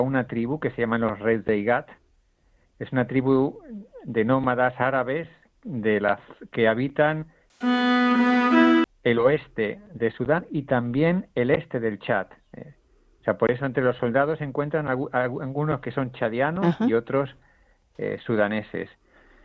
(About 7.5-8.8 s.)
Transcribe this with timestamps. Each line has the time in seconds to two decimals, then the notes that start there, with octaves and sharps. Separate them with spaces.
7.63 B3
8.17 B3
8.54 E4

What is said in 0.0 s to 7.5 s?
una tribu que se llama los Reyes de Igat. Es una tribu de nómadas árabes de las que habitan